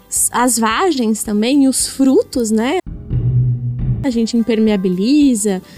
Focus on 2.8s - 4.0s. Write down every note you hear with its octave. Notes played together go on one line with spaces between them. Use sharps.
E2
A#1 B2
D#1 C2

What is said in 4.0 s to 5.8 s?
A gente impermeabiliza,